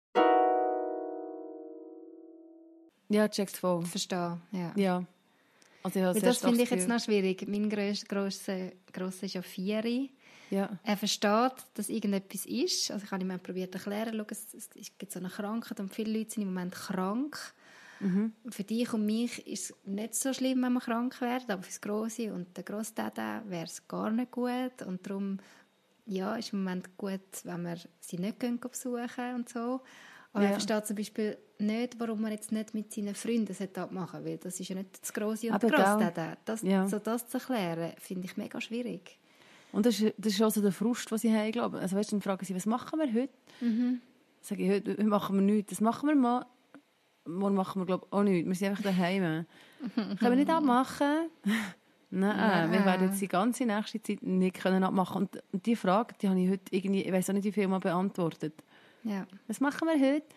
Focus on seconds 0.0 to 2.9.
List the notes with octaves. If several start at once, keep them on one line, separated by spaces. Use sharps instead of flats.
D#4 E4 F#4 A#4 B4